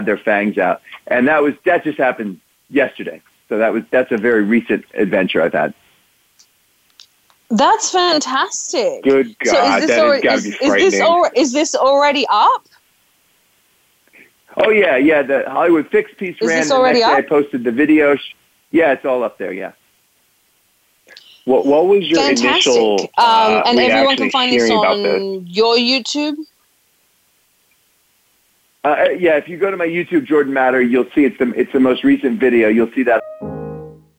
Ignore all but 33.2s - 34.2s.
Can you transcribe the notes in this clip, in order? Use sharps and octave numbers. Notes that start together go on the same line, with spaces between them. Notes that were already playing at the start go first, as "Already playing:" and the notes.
Already playing: D#5
D#2 D#3 G#3 C4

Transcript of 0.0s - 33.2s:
their fangs out, and that was that just happened yesterday. So that was that's a very recent adventure I've had. That's fantastic. Good so God, is this, gotta is, is this, al- is this already up? Oh yeah, yeah. The Hollywood Fix piece Is ran. this already day I posted the video. Yeah, it's all up there. Yeah. What What was your Fantastic. initial um, uh, and everyone can find this on this? your YouTube. Uh, yeah, if you go to my YouTube Jordan Matter, you'll see it's the it's the most recent video. You'll see that